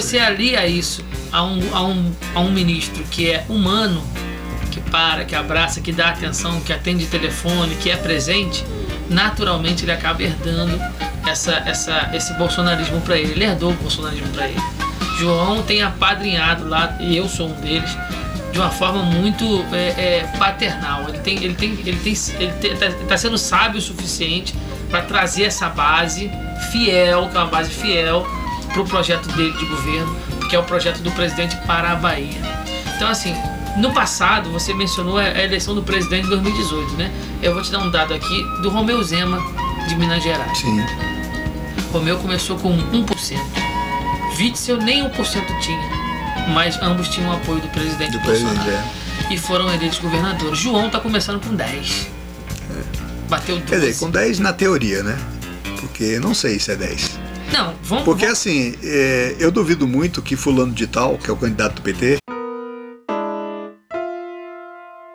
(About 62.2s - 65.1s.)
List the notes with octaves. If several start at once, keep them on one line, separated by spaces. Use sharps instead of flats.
B3 A#4
G#3 D4 E4
F4 E5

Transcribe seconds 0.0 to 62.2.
você alia isso a um, a, um, a um ministro que é humano, que para, que abraça, que dá atenção, que atende telefone, que é presente, naturalmente ele acaba herdando essa, essa, esse bolsonarismo para ele. Ele herdou o bolsonarismo para ele. João tem apadrinhado lá, e eu sou um deles, de uma forma muito é, é, paternal. Ele tem, ele tem, ele tem, ele tem- tá, sendo sábio o suficiente para trazer essa base fiel, que é uma base fiel para o projeto dele de governo, que é o projeto do presidente para a Bahia. Então, assim, no passado, você mencionou a a eleição do presidente de 2018, né? Eu vou te dar um dado aqui do Romeu Zema, de Minas Gerais. Sim. Romeu começou com 1%. Witzel nem 1% tinha, mas ambos tinham o apoio do presidente Do Bolsonaro. presidente, é. E foram eleitos governadores. João tá começando com 10. Bateu 12. Quer dizer, com 10 na teoria, né? Porque não sei se é 10. Não, vamos... Porque vamos... assim, é, eu duvido muito que fulano de tal, que é o candidato do PT,